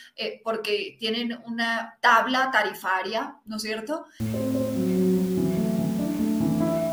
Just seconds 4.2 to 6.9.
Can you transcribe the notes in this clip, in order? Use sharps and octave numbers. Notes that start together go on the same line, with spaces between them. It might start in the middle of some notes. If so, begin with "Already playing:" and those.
Already playing: A2
C4
C4
F#3
F#3
F#3
E3
A3
E3
D4
A3
E3
E4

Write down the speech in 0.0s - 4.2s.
eh, porque tienen una tabla tarifaria, ¿no es cierto?